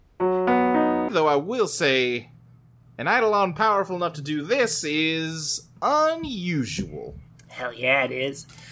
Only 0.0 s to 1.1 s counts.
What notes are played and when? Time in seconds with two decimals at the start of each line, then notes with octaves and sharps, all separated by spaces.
0.20 F#3
0.47 B3
0.74 D#4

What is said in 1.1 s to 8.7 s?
Though I will say, an Eidolon powerful enough to do this is unusual. hell yeah it is.